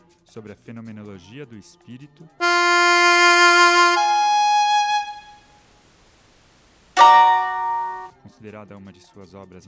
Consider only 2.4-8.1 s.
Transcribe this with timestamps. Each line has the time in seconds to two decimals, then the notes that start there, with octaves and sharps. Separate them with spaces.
2.41 F4
3.97 G#5
6.97 F#4 D5 A#5